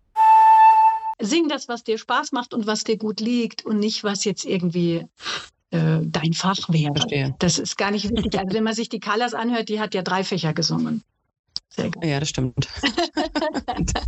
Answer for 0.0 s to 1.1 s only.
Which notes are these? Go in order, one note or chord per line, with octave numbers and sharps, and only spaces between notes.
A5